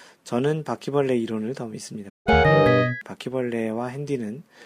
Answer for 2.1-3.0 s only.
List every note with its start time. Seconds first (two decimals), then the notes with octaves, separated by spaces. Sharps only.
2.28 D#2 A3 G#4 A#4 C#5 F5 F#5 G#5
2.45 G2 D3 E3 D#5 A#6
2.66 B2 G#6 B6